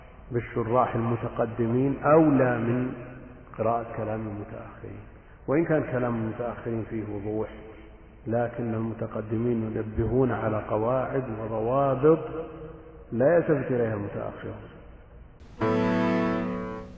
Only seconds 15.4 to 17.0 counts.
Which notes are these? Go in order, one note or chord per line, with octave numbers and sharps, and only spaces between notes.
A2 F#3 B3 E4 A4